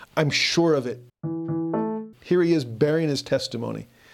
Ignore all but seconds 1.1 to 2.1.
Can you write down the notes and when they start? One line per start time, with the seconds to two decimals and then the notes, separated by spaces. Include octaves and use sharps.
1.23 E3
1.48 E3
1.73 A3